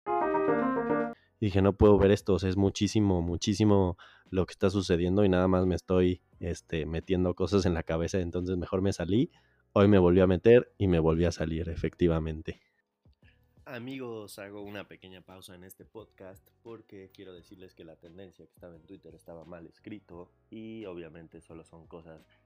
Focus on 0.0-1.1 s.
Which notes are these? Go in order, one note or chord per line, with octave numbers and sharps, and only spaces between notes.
F4 G#4
D#4 G4
D#4 G4
A#3 D4
C4
A#3
A#3 D4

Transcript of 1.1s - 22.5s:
y dije, no puedo ver esto, es muchísimo, muchísimo lo que está sucediendo y nada más me estoy este, metiendo cosas en la cabeza, entonces mejor me salí Hoy me volvió a meter y me volví a salir, efectivamente. Amigos, hago una pequeña pausa en este podcast porque quiero decirles que la tendencia que estaba en Twitter estaba mal escrito y obviamente solo son cosas